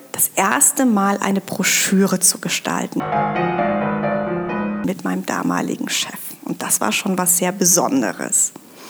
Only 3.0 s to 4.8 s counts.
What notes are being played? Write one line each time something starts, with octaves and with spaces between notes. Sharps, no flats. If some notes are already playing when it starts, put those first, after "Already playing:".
Already playing: G#1 G#2 F#5
G#1 F5 G#5
F3 D#5 F#5
G#2 D5 F5
G#1 B4 D#5
G#1 D5 F5
F3
G#2 B4 D#5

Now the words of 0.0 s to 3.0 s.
das erste Mal eine Broschüre zu gestalten